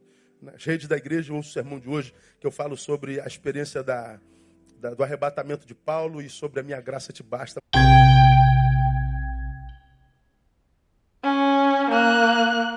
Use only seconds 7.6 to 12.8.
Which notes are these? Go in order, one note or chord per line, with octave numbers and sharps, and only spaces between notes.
A#1 C3 G5 G#6
C#4
A#3 F#6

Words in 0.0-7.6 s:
nas redes da igreja, ouço o sermão de hoje, que eu falo sobre a experiência da, da, do arrebatamento de Paulo e sobre a minha graça te basta.